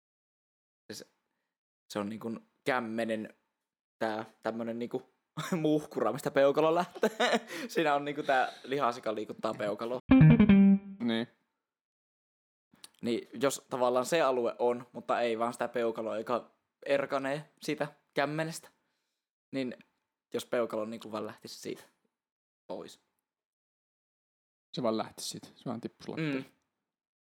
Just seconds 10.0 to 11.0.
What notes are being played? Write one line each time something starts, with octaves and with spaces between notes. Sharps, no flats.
C4
D#3
A#3
G#3
G3